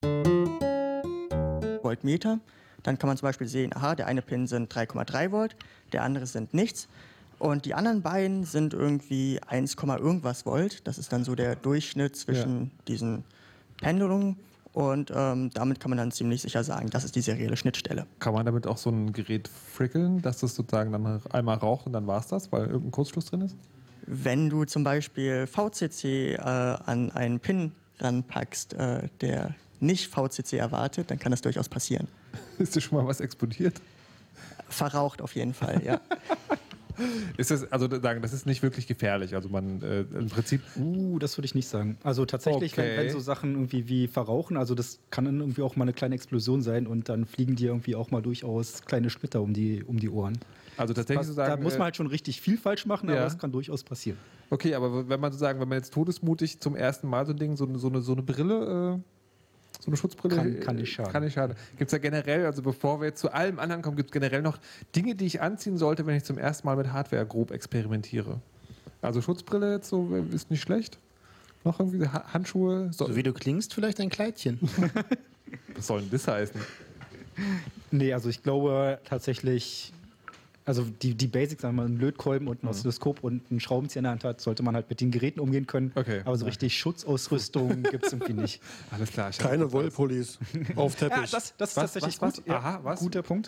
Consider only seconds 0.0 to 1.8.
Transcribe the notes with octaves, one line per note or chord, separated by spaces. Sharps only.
D3
F3
E4
C#4
F4
D#2
A3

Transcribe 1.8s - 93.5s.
Voltmeter, dann kann man zum Beispiel sehen, aha, der eine Pin sind 3,3 Volt, der andere sind nichts. Und die anderen beiden sind irgendwie 1, irgendwas Volt. Das ist dann so der Durchschnitt zwischen ja. diesen Pendelungen. Und ähm, damit kann man dann ziemlich sicher sagen, das ist die serielle Schnittstelle. Kann man damit auch so ein Gerät frickeln, dass das sozusagen dann einmal raucht und dann war es das, weil irgendein Kurzschluss drin ist? Wenn du zum Beispiel VCC äh, an einen Pin ranpackst, äh, der nicht VCC erwartet, dann kann das durchaus passieren. Ist dir schon mal was explodiert? Verraucht auf jeden Fall, ja. Ist das, also sagen, das ist nicht wirklich gefährlich. Also man äh, im Prinzip. Uh, das würde ich nicht sagen. Also tatsächlich, okay. wenn, wenn, so Sachen irgendwie wie verrauchen, also das kann dann irgendwie auch mal eine kleine Explosion sein und dann fliegen dir irgendwie auch mal durchaus kleine Splitter um die, um die Ohren. Also tatsächlich Was, sagen, Da muss man halt schon richtig viel falsch machen, aber das kann durchaus passieren. Okay, aber wenn man so sagen, wenn man jetzt todesmutig zum ersten Mal so ein Ding, so, so, eine, so eine Brille. Äh so eine Schutzbrille kann, kann nicht schaden. Kann nicht schaden. Gibt es ja generell, also bevor wir jetzt zu allem anderen kommen, gibt es generell noch Dinge, die ich anziehen sollte, wenn ich zum ersten Mal mit Hardware grob experimentiere. Also Schutzbrille jetzt so ist nicht schlecht. Noch irgendwie Handschuhe. So, so wie du klingst, vielleicht ein Kleidchen. Was soll denn das heißen? Nee, also ich glaube tatsächlich, also die, die Basics, sagen wir mal, ein Lötkolben und ein mhm. Oszilloskop und einen Schraubenzieher in der Hand hat, sollte man halt mit den Geräten umgehen können. Okay. Aber so richtig Schutzausrüstung gibt es irgendwie nicht. Alles klar. Keine Wollpullis auf Teppich. Ja, das, das ist was, tatsächlich was, gut. Was? Aha, was? Guter Punkt.